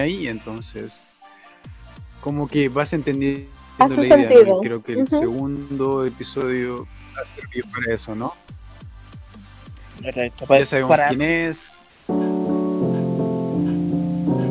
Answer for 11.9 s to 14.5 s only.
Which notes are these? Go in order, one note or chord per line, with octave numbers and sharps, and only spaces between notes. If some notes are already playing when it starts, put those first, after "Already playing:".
F#3 A3 D4 F#4
F#3 A3 D4 F#4
C3 F3 A3
C3 F3 A3
F2 D3 F3
F2 D3 F3
C3 D#3 F#3 A#3 D#4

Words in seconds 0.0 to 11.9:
ahí, entonces como que vas entendiendo la idea. Creo que el segundo episodio va a servir para eso, ¿no? ya pues, sabemos quién es,